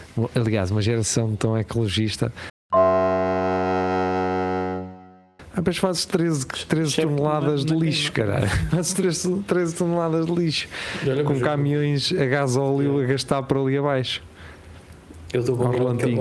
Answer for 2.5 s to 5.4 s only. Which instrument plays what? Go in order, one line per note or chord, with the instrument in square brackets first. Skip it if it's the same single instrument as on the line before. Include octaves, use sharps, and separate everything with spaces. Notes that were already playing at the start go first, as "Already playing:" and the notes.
[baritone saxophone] F#2 [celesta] E5 C6